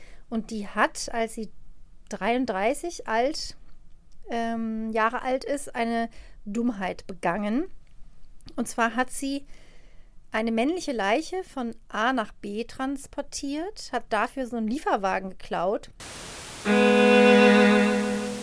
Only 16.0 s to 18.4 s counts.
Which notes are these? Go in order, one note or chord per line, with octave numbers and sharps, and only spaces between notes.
G#3 B3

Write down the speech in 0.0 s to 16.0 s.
und die hat, als sie 33 alt, ähm, Jahre alt ist, eine Dummheit begangen. Und zwar hat sie eine männliche Leiche von A nach B transportiert, hat dafür so einen Lieferwagen geklaut.